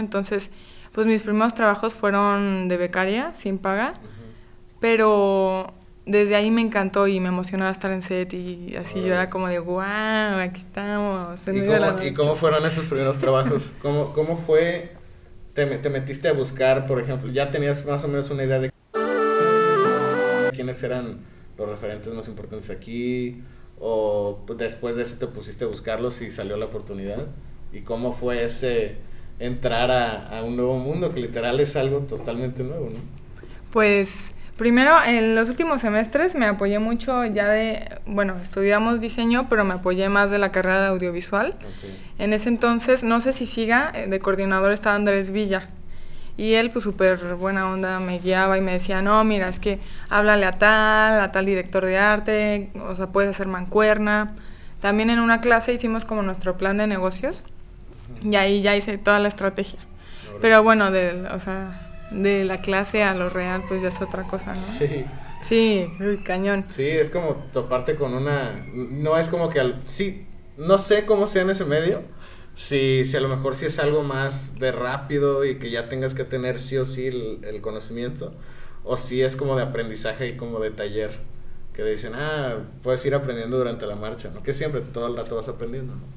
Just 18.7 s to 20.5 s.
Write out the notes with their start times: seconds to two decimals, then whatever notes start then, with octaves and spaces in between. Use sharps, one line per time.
18.94 A3 D4 G4 A4 D5
19.07 B4
19.18 A4
19.39 D3 F3 A3
19.76 G4
19.84 C3 G3 B3 D4 A4
20.00 A4
20.14 B4